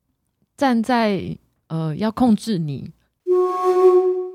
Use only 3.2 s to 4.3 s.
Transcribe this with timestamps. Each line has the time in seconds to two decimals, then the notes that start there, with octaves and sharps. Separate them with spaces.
3.28 F#4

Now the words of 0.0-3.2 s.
站在呃要控制你，